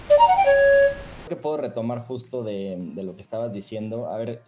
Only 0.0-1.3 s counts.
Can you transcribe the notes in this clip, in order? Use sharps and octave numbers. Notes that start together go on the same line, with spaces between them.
D5
A#5
F#5
G5
C#5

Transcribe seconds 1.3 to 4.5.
que puedo retomar justo de, de, lo que estabas diciendo. A ver,